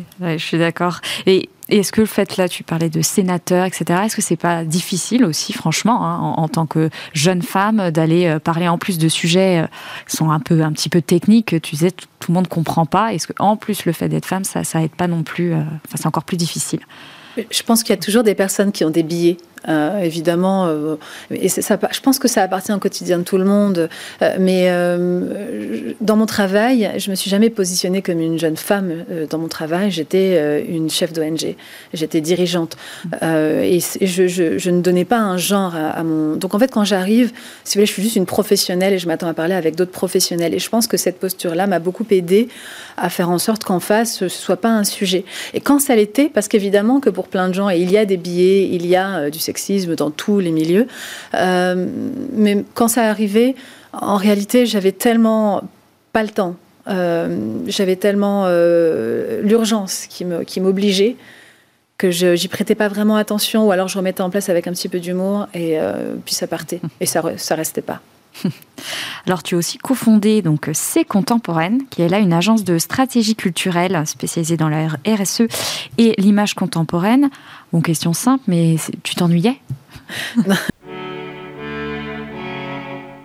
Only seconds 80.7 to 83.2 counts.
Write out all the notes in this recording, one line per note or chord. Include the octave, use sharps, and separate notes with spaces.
D3 F#3 A3
D2 D3 A3
C#3 F#3 A3 C#4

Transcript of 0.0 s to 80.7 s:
je suis d'accord. Et est-ce que le fait là, tu parlais de sénateur, etc. Est-ce que c'est pas difficile aussi, franchement, hein, en, tant que jeune femme, d'aller euh, parler en plus de sujets euh, qui sont un peu, un petit peu techniques. Tu disais, tout, le monde comprend pas. Est-ce que en plus le fait d'être femme, ça, ça aide pas non plus. Euh, enfin, c'est encore plus difficile? Je pense qu'il y a toujours des personnes qui ont des billets Euh, évidemment, euh, et ça, je pense que ça appartient au quotidien de tout le monde. Euh, mais dans mon travail, je me suis jamais positionnée comme une jeune femme. dans mon travail, j'étais une chef d'ONG, j'étais dirigeante, et, je, ne donnais pas un genre à, mon. Donc en fait, quand j'arrive, si vous voulez, je suis juste une professionnelle et je m'attends à parler avec d'autres professionnels. Et je pense que cette posture-là m'a beaucoup aidée à faire en sorte qu'en face, ce soit pas un sujet. Et quand ça l'était, parce qu'évidemment que pour plein de gens, il y a des billets, il y a du sexisme dans tous les milieux. Euh, mais quand ça arrivait, en réalité, j'avais tellement pas le temps. Euh, j'avais tellement euh, l'urgence qui m'obligeait que j'y prêtais pas vraiment attention ou alors je remettais en place avec un petit peu d'humour et puis ça partait et ça ça restait pas. Alors, tu es aussi cofondé donc C'est Contemporaine, qui est là une agence de stratégie culturelle spécialisée dans la RSE et l'image contemporaine. Bon, question simple, mais tu t'ennuyais?